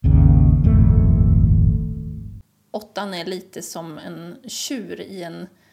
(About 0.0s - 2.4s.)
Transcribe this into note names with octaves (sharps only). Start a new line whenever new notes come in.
G#1 D#2 C#3
D#1 G#1 F2 A3